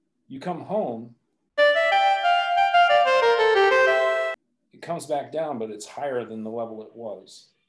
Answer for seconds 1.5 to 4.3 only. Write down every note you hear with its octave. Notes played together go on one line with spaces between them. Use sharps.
D5
E5
G5
F5
G5
F5
D5
C5
A#4
A4
G4
C5
E5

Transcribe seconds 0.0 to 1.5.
You come home,